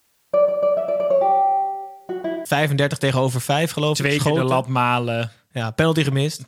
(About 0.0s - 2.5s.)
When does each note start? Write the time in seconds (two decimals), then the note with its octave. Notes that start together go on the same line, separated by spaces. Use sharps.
0.33 D5
0.48 D5
0.63 D5
0.77 E5
0.88 D5
1.00 D5
1.10 C#5
1.21 G4
2.09 F#4
2.24 E4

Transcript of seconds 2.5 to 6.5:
35 tegenover 5 geloof ik. Twee keer de lat malen. Ja, penalty gemist.